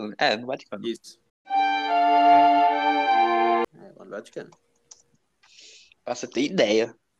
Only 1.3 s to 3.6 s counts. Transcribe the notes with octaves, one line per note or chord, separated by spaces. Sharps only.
D4 A4 G5
F5
G5
A#3 F4 A4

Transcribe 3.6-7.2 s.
É, lá no Vaticano. Pra você ter ideia,